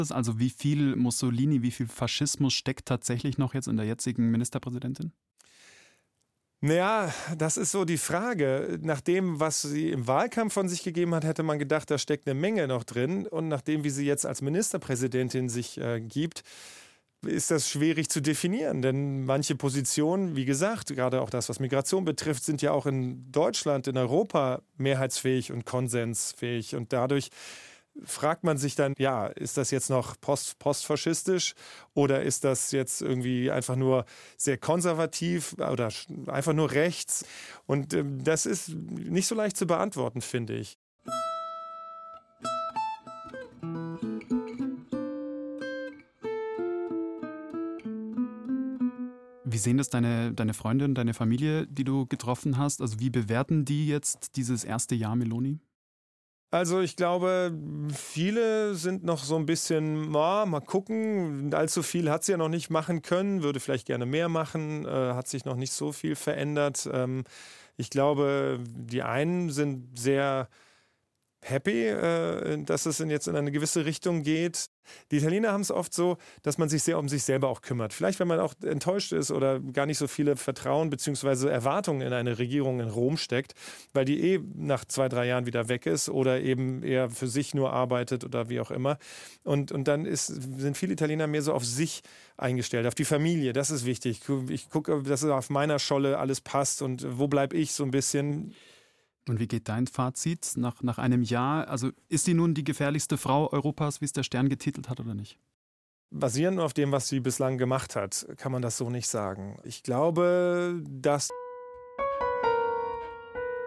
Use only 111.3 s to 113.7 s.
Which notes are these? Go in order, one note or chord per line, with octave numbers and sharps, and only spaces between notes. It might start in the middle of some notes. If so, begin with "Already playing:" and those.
Already playing: B4 B5
C#5 C#6
B4 B5
A#4 A#5
B4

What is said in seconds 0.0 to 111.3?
das? Also wie viel Mussolini, wie viel Faschismus steckt tatsächlich noch jetzt in der jetzigen Ministerpräsidentin? Naja, das ist so die Frage. Nach dem, was sie im Wahlkampf von sich gegeben hat, hätte man gedacht, da steckt eine Menge noch drin. Und nach dem, wie sie jetzt als Ministerpräsidentin sich äh, gibt, ist das schwierig zu definieren. Denn manche Positionen, wie gesagt, gerade auch das, was Migration betrifft, sind ja auch in Deutschland, in Europa mehrheitsfähig und konsensfähig. Und dadurch fragt man sich dann, ja, ist das jetzt noch post, postfaschistisch oder ist das jetzt irgendwie einfach nur sehr konservativ oder einfach nur rechts? Und ähm, das ist nicht so leicht zu beantworten, finde ich. Wie sehen das deine, deine Freunde und deine Familie, die du getroffen hast? Also wie bewerten die jetzt dieses erste Jahr Meloni? Also ich glaube, viele sind noch so ein bisschen, oh, mal gucken, allzu viel hat sie ja noch nicht machen können, würde vielleicht gerne mehr machen, äh, hat sich noch nicht so viel verändert. Ähm, ich glaube, die einen sind sehr happy, äh, dass es jetzt in eine gewisse Richtung geht. Die Italiener haben es oft so, dass man sich sehr um sich selber auch kümmert. Vielleicht, wenn man auch enttäuscht ist oder gar nicht so viele Vertrauen bzw. Erwartungen in eine Regierung in Rom steckt, weil die eh nach zwei, drei Jahren wieder weg ist oder eben eher für sich nur arbeitet oder wie auch immer. Und, und dann ist, sind viele Italiener mehr so auf sich eingestellt, auf die Familie. Das ist wichtig. Ich gucke, dass auf meiner Scholle alles passt und wo bleibe ich so ein bisschen. Und wie geht dein Fazit nach, nach einem Jahr? Also ist sie nun die gefährlichste Frau Europas, wie es der Stern getitelt hat oder nicht? Basierend auf dem, was sie bislang gemacht hat, kann man das so nicht sagen. Ich glaube, dass